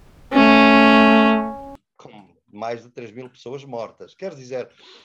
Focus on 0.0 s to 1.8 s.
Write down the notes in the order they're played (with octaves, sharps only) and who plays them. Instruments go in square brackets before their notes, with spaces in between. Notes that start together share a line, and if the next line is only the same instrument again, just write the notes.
[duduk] A3 [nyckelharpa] C#4